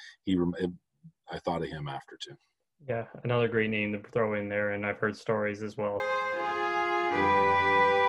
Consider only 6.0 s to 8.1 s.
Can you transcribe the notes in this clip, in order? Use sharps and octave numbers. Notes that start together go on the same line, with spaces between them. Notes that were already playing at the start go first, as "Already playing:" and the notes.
Already playing: G#4 C5
F4 G#4
F2 D3 G3 D4 G4 B4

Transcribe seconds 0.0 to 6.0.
he i thought of him after too. Yeah another great name to throw in there and i've heard stories as well.